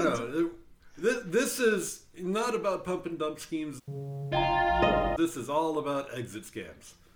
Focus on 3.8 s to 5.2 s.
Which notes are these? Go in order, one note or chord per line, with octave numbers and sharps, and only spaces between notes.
C#3
F1 F4 D#5 G5 A#5
A#1
G1 D#5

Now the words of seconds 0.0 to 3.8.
no no. This, this is not about pump and dump schemes.